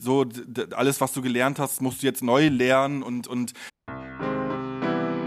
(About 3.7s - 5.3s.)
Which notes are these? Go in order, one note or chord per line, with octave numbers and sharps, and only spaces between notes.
C2
C3 D#3 G#3 C4
C3
E3 G3 B3 E4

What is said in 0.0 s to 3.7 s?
So, alles, was du gelernt hast, musst du jetzt neu lernen und, und